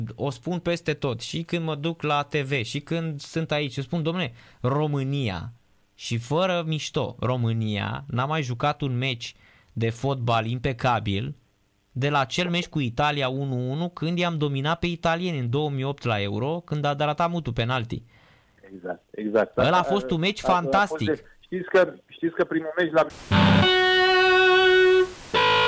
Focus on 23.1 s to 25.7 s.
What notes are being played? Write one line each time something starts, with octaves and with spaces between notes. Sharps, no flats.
E2 G2
F#4
A4 B4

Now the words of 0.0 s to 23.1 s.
o spun peste tot, și când mă duc la TV, și când sunt aici, spun, domne, România, și fără mișto, România n-a mai jucat un meci de fotbal impecabil de la cel meci cu Italia 1-1 când i-am dominat pe italieni în 2008 la Euro, când a darat mutul penalti. Exact, exact. Ăla a fost un meci fantastic. De, știți, că, știți că primul meci l-am